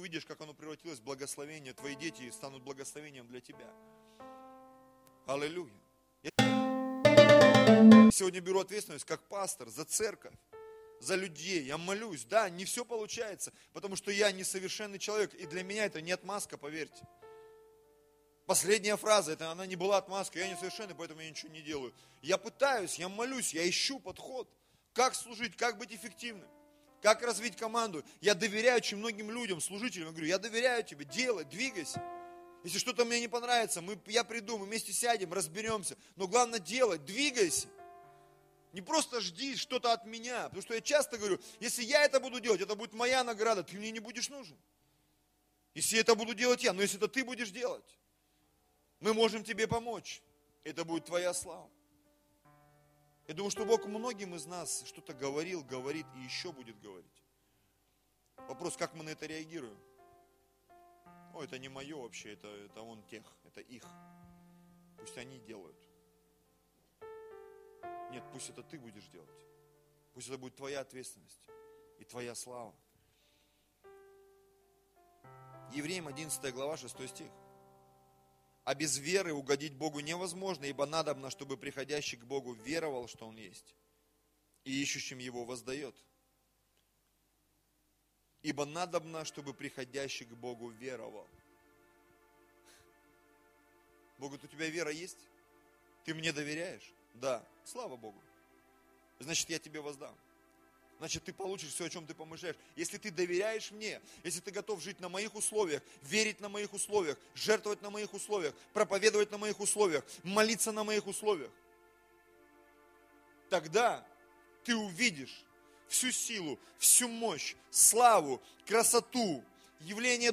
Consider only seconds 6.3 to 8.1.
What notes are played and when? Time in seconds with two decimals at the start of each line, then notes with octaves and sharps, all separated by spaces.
6.39 C4
7.05 D4
7.17 D4
7.29 D4
7.41 C4
7.54 C4
7.67 A3
7.92 C4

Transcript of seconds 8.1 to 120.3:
сегодня беру ответственность как пастор за церковь, за людей. Я молюсь. Да, не все получается, потому что я несовершенный человек. И для меня это не отмазка, поверьте. Последняя фраза, это она не была отмазкой, я несовершенный, поэтому я ничего не делаю. Я пытаюсь, я молюсь, я ищу подход. Как служить, как быть эффективным, как развить команду. Я доверяю очень многим людям, служителям, я говорю, я доверяю тебе, делай, двигайся. Если что-то мне не понравится, мы, я приду, мы вместе сядем, разберемся. Но главное делать, двигайся. Не просто жди что-то от меня. Потому что я часто говорю, если я это буду делать, это будет моя награда, ты мне не будешь нужен. Если это буду делать я, но если это ты будешь делать. Мы можем тебе помочь. Это будет твоя слава. Я думаю, что Бог многим из нас что-то говорил, говорит и еще будет говорить. Вопрос, как мы на это реагируем? О, это не мое вообще, это, это он тех, это их. Пусть они делают. Нет, пусть это ты будешь делать. Пусть это будет твоя ответственность и твоя слава. Евреям 11 глава 6 стих. А без веры угодить Богу невозможно, ибо надобно, чтобы приходящий к Богу веровал, что Он есть, и ищущим Его воздает. Ибо надобно, чтобы приходящий к Богу веровал. Бог у тебя вера есть? Ты мне доверяешь? Да. Слава Богу. Значит, я тебе воздам значит ты получишь все, о чем ты помышляешь. Если ты доверяешь мне, если ты готов жить на моих условиях, верить на моих условиях, жертвовать на моих условиях, проповедовать на моих условиях, молиться на моих условиях, тогда ты увидишь всю силу, всю мощь, славу, красоту, явление